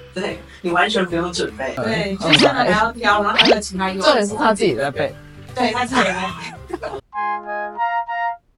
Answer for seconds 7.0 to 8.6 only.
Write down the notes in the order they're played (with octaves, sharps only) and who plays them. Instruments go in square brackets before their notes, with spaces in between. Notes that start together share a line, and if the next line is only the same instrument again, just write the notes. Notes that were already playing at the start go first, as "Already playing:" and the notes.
[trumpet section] G#3 F4 G#5 C6
D#5 G#5
F5 A#5
F5 A#5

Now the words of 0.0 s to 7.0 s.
对你完全不用准备。对，就是真的还要挑，然后还有其他用。重点是他自己在背，对他自己在